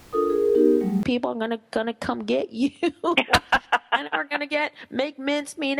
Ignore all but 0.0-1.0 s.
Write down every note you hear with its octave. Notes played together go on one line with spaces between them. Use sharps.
D4 F4 A4 A#4 D#6
G#4 A#4
B3 D#4 G4 A#4
F#3 G3 A3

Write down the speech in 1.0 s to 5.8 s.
people I'm gonna gonna come get you and we're gonna get make mincemeat